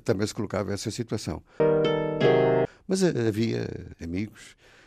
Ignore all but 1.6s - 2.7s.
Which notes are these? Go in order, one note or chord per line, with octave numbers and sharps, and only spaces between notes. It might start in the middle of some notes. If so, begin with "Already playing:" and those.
Already playing: D#3 G3 B3 A#4
A4
C3 D#3 F#3 G#4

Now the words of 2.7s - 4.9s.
Mas havia amigos eh,